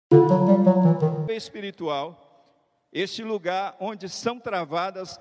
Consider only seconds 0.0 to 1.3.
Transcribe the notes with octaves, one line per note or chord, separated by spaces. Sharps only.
D3 F4
F#3
G3
F#3
E3
D#3